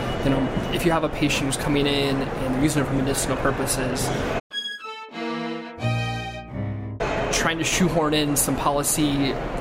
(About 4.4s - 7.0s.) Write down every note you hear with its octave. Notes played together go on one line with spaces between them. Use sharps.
G#6
A4 E6
E3 A#3
A#1 D#5 G5
C2 G#2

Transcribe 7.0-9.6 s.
trying to shoehorn in some policy